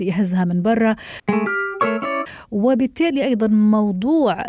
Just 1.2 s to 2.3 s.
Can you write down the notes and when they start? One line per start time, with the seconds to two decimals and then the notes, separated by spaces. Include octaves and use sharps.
1.29 G#3 A3
1.46 G4 F6
1.81 A3 A4 A#4 C#5 C#6
2.02 C#4 E4 C#5 D5